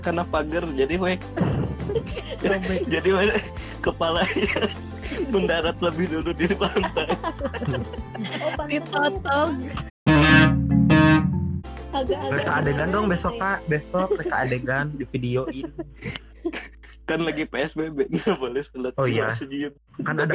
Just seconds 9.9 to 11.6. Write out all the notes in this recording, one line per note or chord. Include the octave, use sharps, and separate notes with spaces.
D2 D#3
D3
D#3
C3 F3 G#3 C#4
D2
C3 F3 G#3 C#4
F2 D#3
D3
F#3
F2